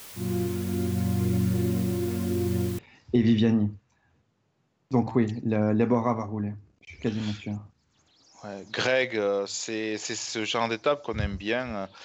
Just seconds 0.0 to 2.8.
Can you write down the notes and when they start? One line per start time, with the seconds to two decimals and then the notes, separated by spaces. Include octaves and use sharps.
0.13 F#2 A#2 F#3 F4